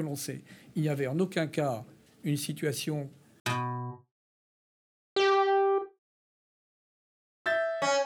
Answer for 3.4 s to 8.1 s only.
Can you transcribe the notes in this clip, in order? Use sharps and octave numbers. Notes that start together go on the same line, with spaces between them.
B2
G4
E5 G6 A6
C#4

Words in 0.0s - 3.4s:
l'on sait. Il n'y avait en aucun cas une situation